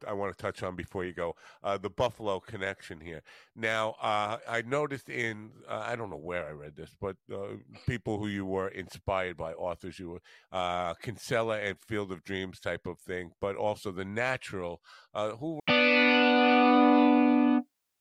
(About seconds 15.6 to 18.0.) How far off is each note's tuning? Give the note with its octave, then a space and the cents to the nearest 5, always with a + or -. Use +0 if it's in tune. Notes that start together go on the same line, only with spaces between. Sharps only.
B3 +0 D4 +0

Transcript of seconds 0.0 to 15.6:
I want to touch on before you go uh, the Buffalo connection here. Now, uh, I noticed in, uh, I don't know where I read this, but uh, people who you were inspired by, authors you were, uh, Kinsella and Field of Dreams type of thing, but also The Natural. who